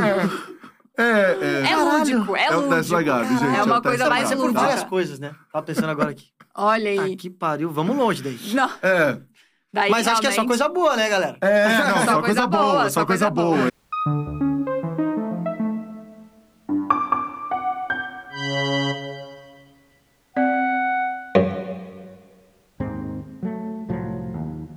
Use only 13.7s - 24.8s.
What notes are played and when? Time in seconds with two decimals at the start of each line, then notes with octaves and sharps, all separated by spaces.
13.92 D#6
14.06 D3
14.26 D2
14.41 C#4
14.67 C5
14.83 E3
14.98 D#4
15.17 A3
15.31 F3
15.46 E5
15.60 A3
16.69 G2
16.90 D6
17.12 D6
17.51 F#5
17.90 G6
18.33 C#3 B5 G6
20.36 C4 D5 F#5
21.35 F#2
22.80 D#2 G#2 D#3 C4
23.43 F#3 A3
23.88 C2 A2 F3 F#3
24.34 D#2